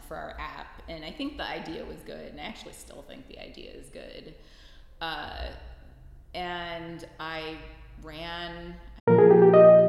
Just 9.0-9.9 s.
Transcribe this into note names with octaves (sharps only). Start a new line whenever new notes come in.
A#2 F3 A#4
G#4
G4
G4
D#5